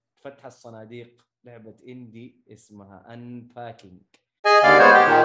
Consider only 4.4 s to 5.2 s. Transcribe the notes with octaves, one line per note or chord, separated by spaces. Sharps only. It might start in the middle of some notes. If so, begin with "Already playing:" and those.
G#4 D#5 G#5
D#2 D3 D5 F5
G#3 B3 C5 C#5
G4 G5
A#2 D#3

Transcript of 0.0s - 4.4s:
فتح الصناديق لعبة indie اسمها Unpacking